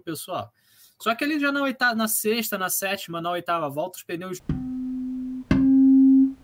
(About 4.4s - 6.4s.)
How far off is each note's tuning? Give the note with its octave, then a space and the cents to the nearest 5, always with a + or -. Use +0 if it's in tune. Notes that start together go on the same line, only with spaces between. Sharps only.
C4 -40
C4 +35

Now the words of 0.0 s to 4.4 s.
o pessoal. Só que ele já na, oitava, na sexta, na sétima, na oitava volta, os pneus